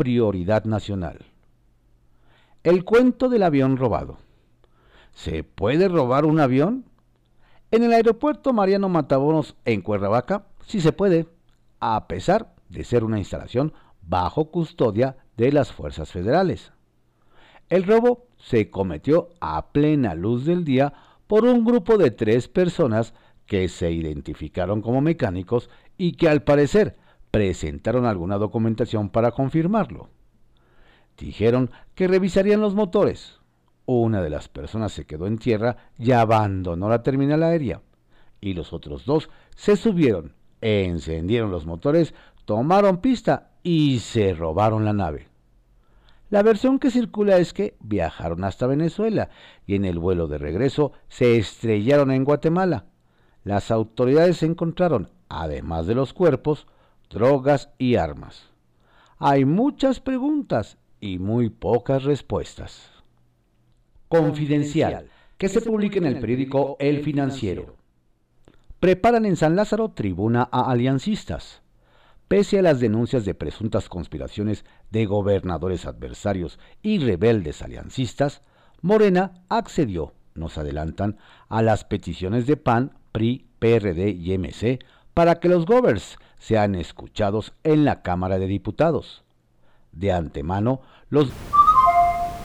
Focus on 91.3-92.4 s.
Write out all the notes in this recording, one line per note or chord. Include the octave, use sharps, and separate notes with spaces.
D6
D#6
C6
F5